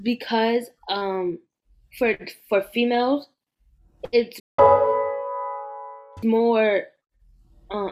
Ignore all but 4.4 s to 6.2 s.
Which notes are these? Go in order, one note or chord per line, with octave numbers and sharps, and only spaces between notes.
A4 B4 C#5 G#5 B5 D#6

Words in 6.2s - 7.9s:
more uh,